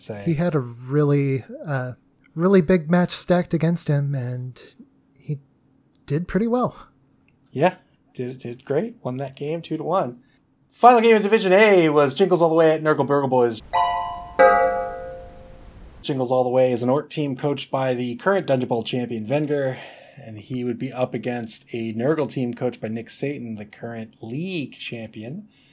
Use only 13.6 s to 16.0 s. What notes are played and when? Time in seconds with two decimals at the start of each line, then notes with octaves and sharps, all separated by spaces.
13.73 F5 A5 B5 C6
14.39 D4 G#4 A#4 C5 F5 D#6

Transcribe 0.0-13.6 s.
say he had a really uh, really big match stacked against him, and he did pretty well. Yeah, did did great. Won that game two to one. Final game of Division A was Jingles All the Way at Nurgle Burgle Boys.